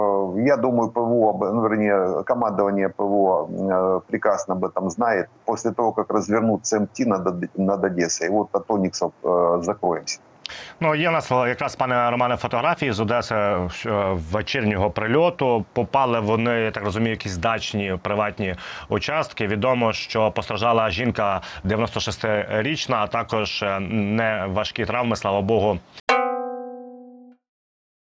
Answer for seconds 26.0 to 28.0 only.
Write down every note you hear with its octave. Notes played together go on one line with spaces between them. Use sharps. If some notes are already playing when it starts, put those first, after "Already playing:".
B3 C4